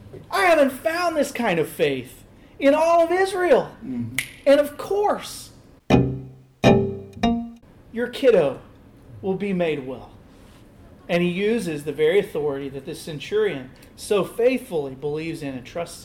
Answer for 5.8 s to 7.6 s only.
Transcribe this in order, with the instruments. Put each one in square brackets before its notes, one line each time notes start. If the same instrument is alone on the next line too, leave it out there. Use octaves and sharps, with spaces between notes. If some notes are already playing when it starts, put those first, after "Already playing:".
[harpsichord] C2 F#2 B2
G2 C3 E3 G3 A3
A#3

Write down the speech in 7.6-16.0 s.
your kiddo will be made well. And he uses the very authority that this centurion so faithfully believes in and trusts